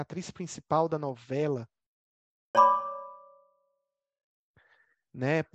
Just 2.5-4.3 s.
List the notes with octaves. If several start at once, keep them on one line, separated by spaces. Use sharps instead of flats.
C#5 D5 A#5 B5 D6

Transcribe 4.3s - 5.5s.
né?